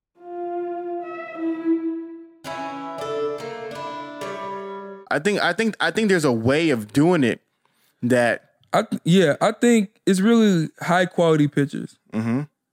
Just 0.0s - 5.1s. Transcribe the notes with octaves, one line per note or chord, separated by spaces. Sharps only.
F4
E5
E4
E3 C#4 E4
D4 A4
A3 A#3
D4 E4
G3 C#5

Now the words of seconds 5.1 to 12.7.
I think I think I think there's a way of doing it that I th- yeah, I think it's really high quality pictures. Mhm.